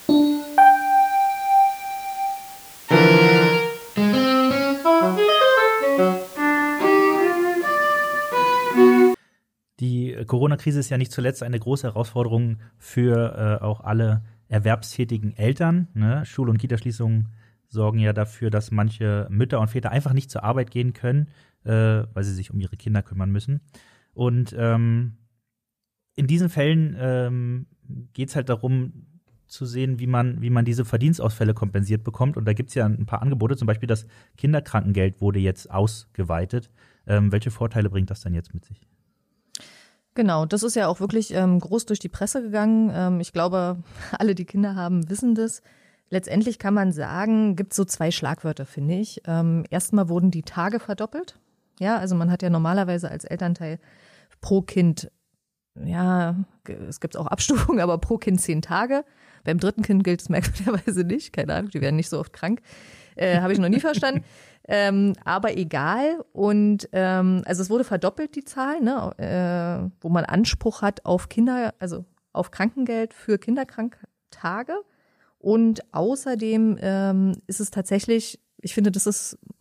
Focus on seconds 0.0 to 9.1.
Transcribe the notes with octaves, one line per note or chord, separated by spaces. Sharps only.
D4
G5
D3 E3 F3 A#4
G#3
C4
C#4
E4
F#3
G#4
D#5
C5
A4
C#4
F#3
D4
D#4 G4
F4
D5
B4
B3 F#4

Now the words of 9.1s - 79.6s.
Die Corona-Krise ist ja nicht zuletzt eine große Herausforderung für äh, auch alle erwerbstätigen Eltern. Ne? Schul- und Kitaschließungen sorgen ja dafür, dass manche Mütter und Väter einfach nicht zur Arbeit gehen können, äh, weil sie sich um ihre Kinder kümmern müssen. Und ähm, in diesen Fällen ähm, geht es halt darum, zu sehen, wie man, wie man diese Verdienstausfälle kompensiert bekommt. Und da gibt's ja ein paar Angebote, zum Beispiel das Kinderkrankengeld wurde jetzt ausgeweitet. Ähm, welche Vorteile bringt das denn jetzt mit sich? Genau, das ist ja auch wirklich ähm, groß durch die Presse gegangen. Ähm, ich glaube, alle, die Kinder haben, wissen das. Letztendlich kann man sagen, gibt so zwei Schlagwörter, finde ich. Ähm, erstmal wurden die Tage verdoppelt. Ja, also man hat ja normalerweise als Elternteil pro Kind, ja, es gibt auch Abstufungen, aber pro Kind zehn Tage. Beim dritten Kind gilt es merkwürdigerweise nicht. Keine Ahnung, die werden nicht so oft krank. Äh, Habe ich noch nie verstanden. Ähm, aber egal. Und ähm, also es wurde verdoppelt, die Zahl, ne, äh, wo man Anspruch hat auf Kinder, also auf Krankengeld für Kinderkranktage. Und außerdem ähm, ist es tatsächlich, ich finde, das ist